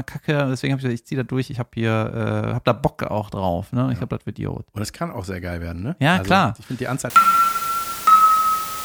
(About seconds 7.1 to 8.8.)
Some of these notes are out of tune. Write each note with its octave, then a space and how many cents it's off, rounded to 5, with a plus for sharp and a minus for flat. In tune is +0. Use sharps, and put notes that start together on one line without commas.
E6 +45
E6 -45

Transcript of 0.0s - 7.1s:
kacke. Deswegen habe ich gesagt, ich ziehe da durch, ich habe hier, äh, hab da Bock auch drauf, ne? Ich glaube, das wird Idiot. Und es kann auch sehr geil werden, ne? Ja, klar. Ich finde, die Anzahl